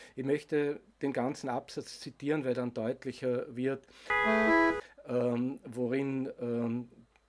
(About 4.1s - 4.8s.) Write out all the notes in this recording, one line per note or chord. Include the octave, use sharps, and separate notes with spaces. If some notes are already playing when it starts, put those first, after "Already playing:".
Already playing: G#4 B4
A3
E4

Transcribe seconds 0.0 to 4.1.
Ich möchte den ganzen Absatz zitieren, weil dann deutlicher wird,